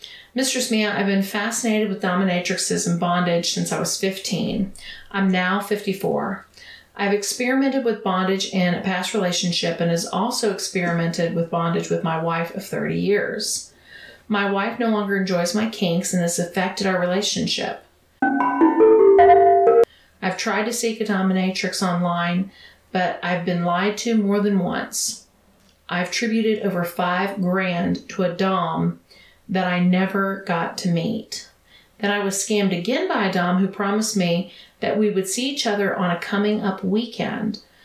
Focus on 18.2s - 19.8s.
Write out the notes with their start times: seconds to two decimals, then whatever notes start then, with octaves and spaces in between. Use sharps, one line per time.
18.22 C#4
18.40 B5
18.61 E4
18.80 A4
18.99 G4
19.19 F5
19.67 A#4